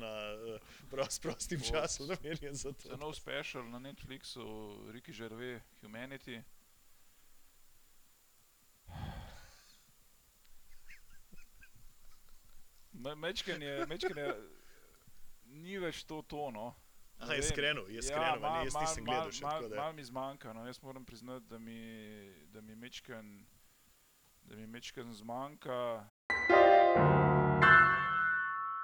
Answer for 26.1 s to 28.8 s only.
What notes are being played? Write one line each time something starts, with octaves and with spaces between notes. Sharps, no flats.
B6
F4 G4 C5 D5 D#5
F#1 D2
C#6 E6 F#6 G6 A6 C7